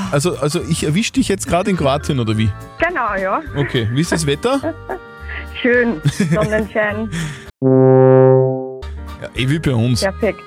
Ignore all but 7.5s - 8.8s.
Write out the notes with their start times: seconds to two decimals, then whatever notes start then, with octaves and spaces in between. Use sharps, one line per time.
7.64 C3